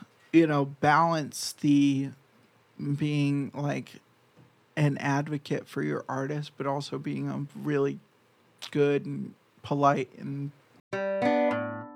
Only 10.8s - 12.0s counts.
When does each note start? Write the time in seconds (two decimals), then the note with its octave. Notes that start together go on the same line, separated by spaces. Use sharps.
10.93 G3
11.22 B3 D4
11.51 A2